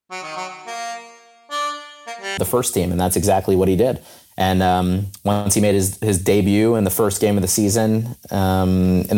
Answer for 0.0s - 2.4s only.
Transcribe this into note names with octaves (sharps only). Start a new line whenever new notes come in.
F#3
D#3
F#3
A#3
D4
A#3
G3